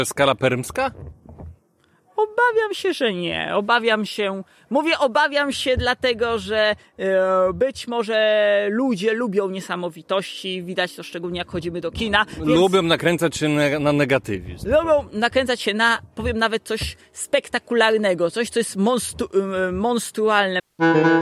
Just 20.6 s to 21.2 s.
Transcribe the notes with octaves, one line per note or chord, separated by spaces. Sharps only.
E3
D#3
E3